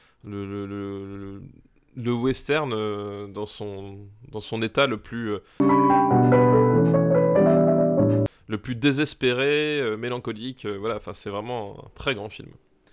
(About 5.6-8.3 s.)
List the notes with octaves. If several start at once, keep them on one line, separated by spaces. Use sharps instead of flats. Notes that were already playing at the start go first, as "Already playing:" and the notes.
Already playing: C#3 G3 D4 C#6
B5
G5
B2 G3 B3 D4 F#5
B4
A4
E3 A3 C#4
C#5
C#5
B4
E3 G3 B3 D4 D5
E5
D5
E5
D5
A2 G3 D4 C#5